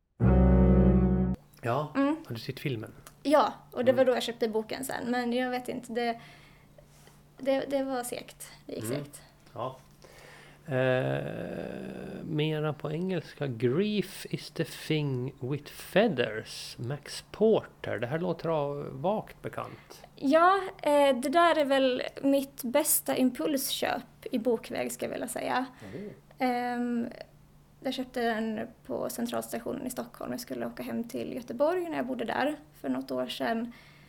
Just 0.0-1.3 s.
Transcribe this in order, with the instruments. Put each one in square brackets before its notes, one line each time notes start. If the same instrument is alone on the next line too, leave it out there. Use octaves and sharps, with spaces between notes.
[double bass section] C2 F#3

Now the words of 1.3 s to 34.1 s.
Ja, mm. har du sett filmen? Ja, och det var då jag köpte boken sen. Men jag vet inte, det, det, det var segt. Det gick mm. segt. Ja. Eh, mera på engelska. Grief is the thing with feathers. Max Porter. Det här låter vagt bekant. Ja, eh, det där är väl mitt bästa impulsköp i bokväg ska jag vilja säga. Mm. Eh, jag köpte den på centralstationen i Stockholm. Jag skulle åka hem till Göteborg när jag bodde där för något år sedan.